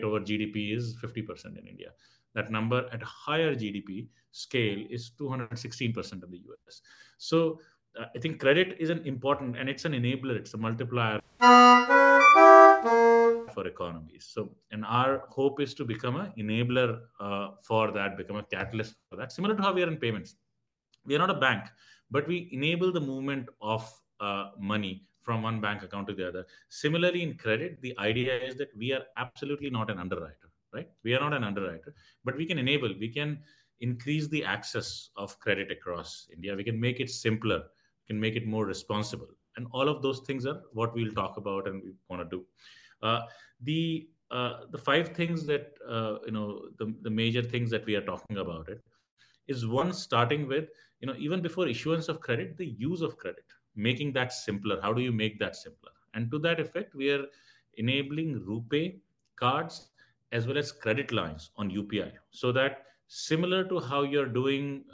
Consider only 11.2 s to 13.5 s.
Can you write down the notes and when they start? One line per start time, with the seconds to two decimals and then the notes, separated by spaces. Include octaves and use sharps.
11.42 B3 B5 F6
11.89 C#4 B4
12.20 D6
12.35 E4 G4
12.84 A#3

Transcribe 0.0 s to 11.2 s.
over GDP is 50% in India. That number at a higher GDP scale is 216% in the US. So uh, I think credit is an important and it's an enabler, it's a multiplier